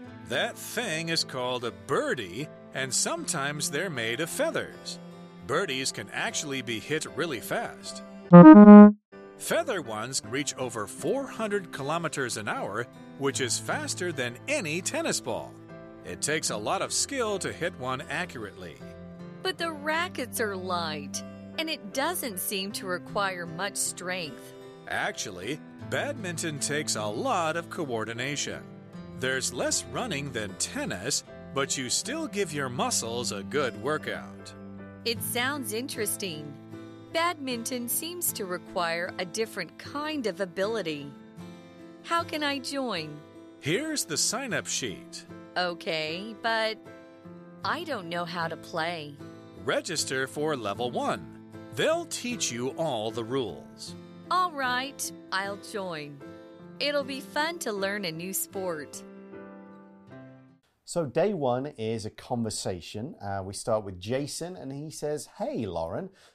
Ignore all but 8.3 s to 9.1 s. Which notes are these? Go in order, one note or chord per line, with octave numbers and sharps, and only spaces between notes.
F3
D#4
G#3
G#3